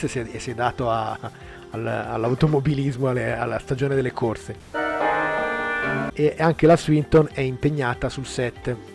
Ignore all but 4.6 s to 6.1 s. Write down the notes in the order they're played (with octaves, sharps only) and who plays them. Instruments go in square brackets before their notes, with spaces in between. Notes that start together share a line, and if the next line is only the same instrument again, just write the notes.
[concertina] D#4 A#4 F#6 [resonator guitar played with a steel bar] D5 F#5 [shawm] E5
[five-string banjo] D#3 G#5 [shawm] D4 [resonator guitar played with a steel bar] G#4 A4 D#5 [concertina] C5
[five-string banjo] A#3 [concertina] G5
[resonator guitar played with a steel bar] C#3 G3 A3